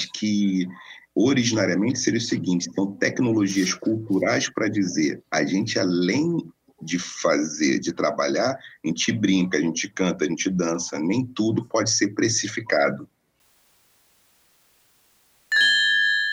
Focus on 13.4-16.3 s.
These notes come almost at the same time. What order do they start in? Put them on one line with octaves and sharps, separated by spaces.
A6 G#6 G7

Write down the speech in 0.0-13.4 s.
que originariamente seria o seguinte: são tecnologias culturais para dizer a gente, além de fazer, de trabalhar, a gente brinca, a gente canta, a gente dança, nem tudo pode ser precificado.